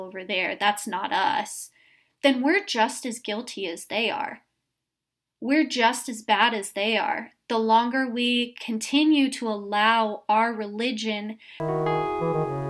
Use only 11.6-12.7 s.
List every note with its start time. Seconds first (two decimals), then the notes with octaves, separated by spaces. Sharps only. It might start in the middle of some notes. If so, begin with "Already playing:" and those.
Already playing: D#3 E4
11.69 F#4
11.86 G#4
12.21 E3
12.33 D#3
12.45 C#3